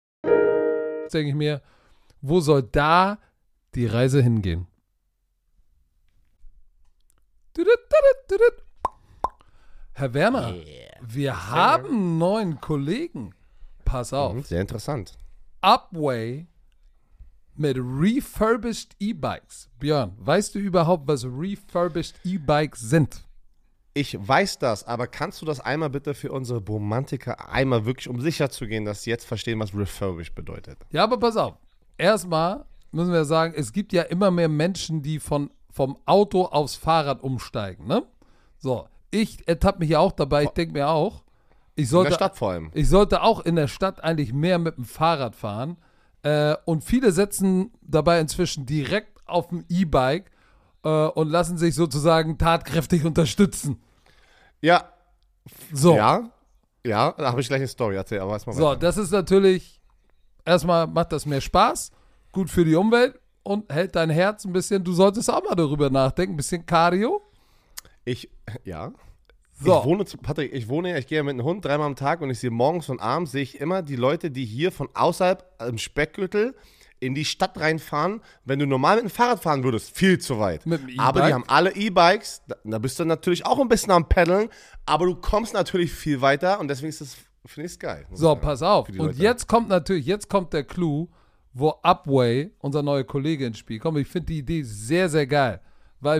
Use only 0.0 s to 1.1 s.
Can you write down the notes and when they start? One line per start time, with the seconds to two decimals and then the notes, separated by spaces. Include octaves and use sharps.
0.24 D#4 G#4 A#4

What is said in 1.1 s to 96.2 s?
denke ich mir, wo soll da die Reise hingehen? Herr Werner, wir haben einen neuen Kollegen. Pass auf. Mhm, Sehr interessant. Upway mit refurbished E-Bikes. Björn, weißt du überhaupt, was refurbished E-Bikes sind? Ich weiß das, aber kannst du das einmal bitte für unsere Romantiker einmal wirklich, um sicher zu gehen, dass sie jetzt verstehen, was refurbished bedeutet? Ja, aber pass auf. Erstmal müssen wir sagen, es gibt ja immer mehr Menschen, die von, vom Auto aufs Fahrrad umsteigen, ne? So, ich ertappe mich ja auch dabei, ich denke mir auch, ich In sollte, der Stadt vor allem. ich sollte auch in der Stadt eigentlich mehr mit dem Fahrrad fahren. Äh, und viele setzen dabei inzwischen direkt auf dem E-Bike äh, und lassen sich sozusagen tatkräftig unterstützen. Ja, So, ja, ja, da habe ich gleich eine Story erzählt, aber erstmal so weiter. das ist natürlich, erstmal macht das mehr Spaß, gut für die Umwelt und hält dein Herz ein bisschen, du solltest auch mal darüber nachdenken, ein bisschen Cardio. Ich, ja. So. Ich wohne, Patrick, ich wohne ja, ich gehe ja mit einem Hund dreimal am Tag und ich sehe morgens und abends, sehe ich immer die Leute, die hier von außerhalb im Speckgürtel in die Stadt reinfahren. Wenn du normal mit dem Fahrrad fahren würdest, viel zu weit. Mit dem E-Bike? aber die haben alle E-Bikes, da, da bist du natürlich auch ein bisschen am Peddeln, aber du kommst natürlich viel weiter und deswegen ist das, finde ich es geil. So, pass auf. Und Leute. jetzt kommt natürlich, jetzt kommt der Clou, wo Upway, unser neuer Kollege, ins Spiel kommt. Ich finde die Idee sehr, sehr geil. Weil